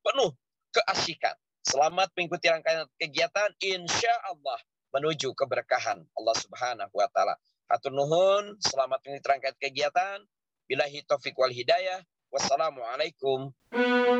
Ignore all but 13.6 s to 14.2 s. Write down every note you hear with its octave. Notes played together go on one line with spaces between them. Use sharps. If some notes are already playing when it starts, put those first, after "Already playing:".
B3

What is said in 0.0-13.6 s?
penuh keasikan. Selamat mengikuti rangkaian kegiatan, insya Allah menuju keberkahan Allah Subhanahu Wa Taala. Hatur nuhun, selamat mengikuti rangkaian kegiatan. Bilahi taufik wal hidayah. Wassalamualaikum